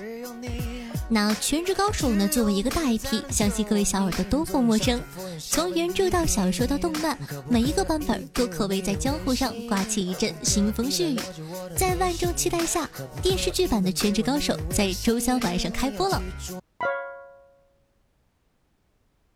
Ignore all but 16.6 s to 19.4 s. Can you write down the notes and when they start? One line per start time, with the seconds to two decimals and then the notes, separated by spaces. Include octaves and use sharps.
16.81 C#5 F5 B5